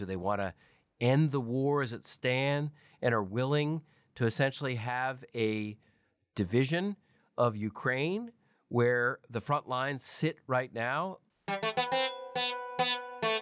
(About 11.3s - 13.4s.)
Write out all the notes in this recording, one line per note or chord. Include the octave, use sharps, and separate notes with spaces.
G3
A3
B3
C4
B3
B3
A3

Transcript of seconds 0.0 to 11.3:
Do they want to end the war as it stands and are willing to essentially have a division of Ukraine where the front lines sit right now?